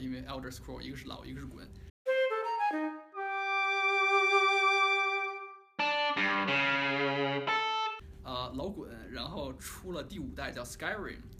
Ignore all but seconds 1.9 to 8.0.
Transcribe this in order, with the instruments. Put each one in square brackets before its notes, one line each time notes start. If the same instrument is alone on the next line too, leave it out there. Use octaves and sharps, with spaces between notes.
[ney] C5
A4
A#5
G#5
D#4
[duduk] G4 [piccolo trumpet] D6
[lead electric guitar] D4
G2
C#3
A4